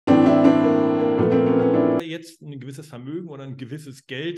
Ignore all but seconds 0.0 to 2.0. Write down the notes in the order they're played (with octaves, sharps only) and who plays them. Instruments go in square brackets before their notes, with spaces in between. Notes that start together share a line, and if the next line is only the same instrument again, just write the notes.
[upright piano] A2 E3 C4 D4
D4 E4
C4 D4
A#3
A#3
A#2 F3 A3 B3
A#3 C4
B3 C#4
B3 C#4
D4 E4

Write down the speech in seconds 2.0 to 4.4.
jetzt ein gewisses Vermögen oder ein gewisses Geld.